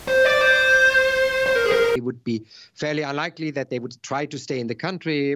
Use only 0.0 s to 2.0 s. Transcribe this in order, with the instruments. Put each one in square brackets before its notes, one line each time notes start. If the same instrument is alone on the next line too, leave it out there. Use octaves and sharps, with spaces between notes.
[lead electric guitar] C5
D5
C5
C5
A#4
G#4
A#4